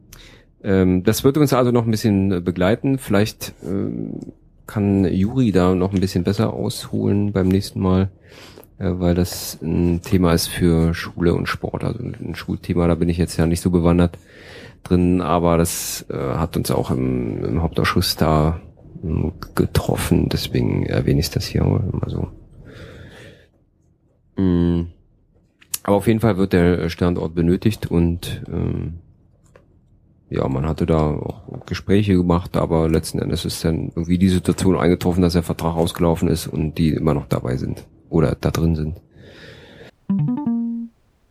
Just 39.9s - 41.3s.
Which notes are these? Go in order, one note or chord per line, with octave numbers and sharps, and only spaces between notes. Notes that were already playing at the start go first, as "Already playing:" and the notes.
G3
D3
B3
D4
A#3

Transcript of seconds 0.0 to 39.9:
Ähm, das wird uns also noch ein bisschen begleiten. Vielleicht ähm, kann Juri da noch ein bisschen besser ausholen beim nächsten Mal, äh, weil das ein Thema ist für Schule und Sport. Also ein Schulthema, da bin ich jetzt ja nicht so bewandert drin, aber das äh, hat uns auch im, im Hauptausschuss da äh, getroffen, deswegen erwähne ich das hier mal so. Mm. Aber auf jeden Fall wird der Standort benötigt und ähm, ja, man hatte da auch Gespräche gemacht, aber letzten Endes ist dann irgendwie die Situation eingetroffen, dass der Vertrag ausgelaufen ist und die immer noch dabei sind oder da drin sind.